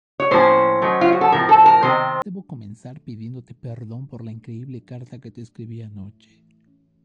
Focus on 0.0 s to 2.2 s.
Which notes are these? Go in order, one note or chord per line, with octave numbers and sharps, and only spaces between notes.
C#5
A2 F3 A#3 C#4 C5
D#3 F#3 A3 C#4
F4
F#4
A4
A2 F3 C4 A#4
A4
A#4
C3 D#3 C5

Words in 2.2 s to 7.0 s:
debo comenzar pidiéndote perdón por la increíble carta que te escribí anoche.